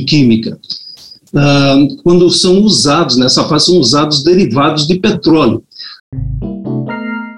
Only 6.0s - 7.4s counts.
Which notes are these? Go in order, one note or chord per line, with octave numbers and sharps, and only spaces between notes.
G#1 C3
G3 A#3 E4
C3 A3 D4 E4 F#4
A3 B3 D#5 A#5 F6 C7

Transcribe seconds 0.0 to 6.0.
química. Uh, quando são usados, nessa fase são usados derivados de petróleo,